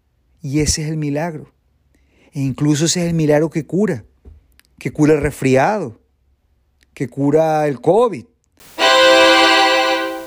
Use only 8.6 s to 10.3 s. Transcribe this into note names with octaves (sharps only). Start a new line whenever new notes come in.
E4 G4 C5 G5 F#6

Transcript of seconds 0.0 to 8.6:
Y ese es el milagro. E incluso ese es el milagro que cura, que cura el resfriado, que cura el COVID,